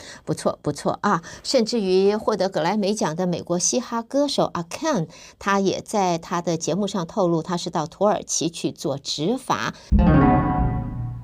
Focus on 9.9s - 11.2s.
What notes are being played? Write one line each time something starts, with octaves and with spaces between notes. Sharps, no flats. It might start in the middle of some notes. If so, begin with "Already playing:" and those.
F#3
F3
D#3
C#3
B2
A#2